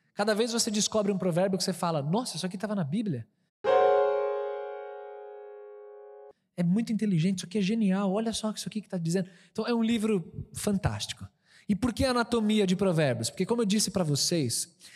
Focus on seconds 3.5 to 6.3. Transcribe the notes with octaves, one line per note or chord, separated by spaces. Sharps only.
G#4 A#4 C5 C#5 F#5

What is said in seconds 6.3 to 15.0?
É muito inteligente, isso aqui é genial. Olha só isso aqui que está dizendo. Então é um livro fantástico. E por que a anatomia de provérbios? Porque, como eu disse para vocês,